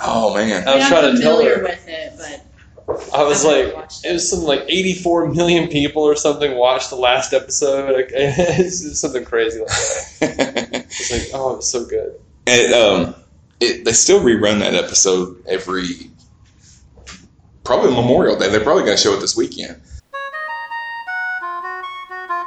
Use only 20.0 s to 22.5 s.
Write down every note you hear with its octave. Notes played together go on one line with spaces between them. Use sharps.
C#5
D#5
A#5
A#5
F#5
F4
F#4
C#6
F#4
F4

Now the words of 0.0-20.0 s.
Oh man. I was I'm trying to tell familiar her. with it, but I was I've like, watched it was something like 84 million people or something watched the last episode. Like, it's something crazy like that. It's like, oh, it was so good. and um, it, they still rerun that episode every probably Memorial Day. They're probably going to show it this weekend